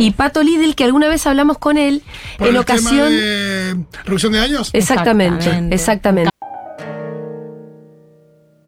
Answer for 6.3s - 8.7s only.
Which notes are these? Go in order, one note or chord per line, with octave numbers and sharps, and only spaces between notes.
G5
F#5
D#5
D#3 F#3 A3 A#4 D5